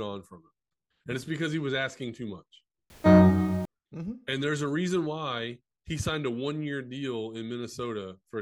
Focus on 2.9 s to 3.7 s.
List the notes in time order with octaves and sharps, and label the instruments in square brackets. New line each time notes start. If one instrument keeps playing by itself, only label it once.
[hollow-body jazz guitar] F#2 [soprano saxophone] D#4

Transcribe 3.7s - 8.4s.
hmm and there's a reason why he signed a one year deal in Minnesota for